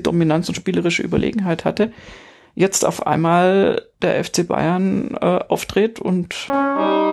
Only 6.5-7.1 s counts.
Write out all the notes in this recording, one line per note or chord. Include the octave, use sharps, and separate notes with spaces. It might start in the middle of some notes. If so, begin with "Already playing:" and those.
Already playing: C#4
G3 D#4